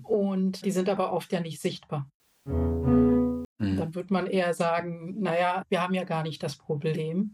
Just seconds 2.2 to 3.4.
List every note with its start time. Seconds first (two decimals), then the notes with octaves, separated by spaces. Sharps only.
2.47 E2 C#3
2.83 E2 C#3 B3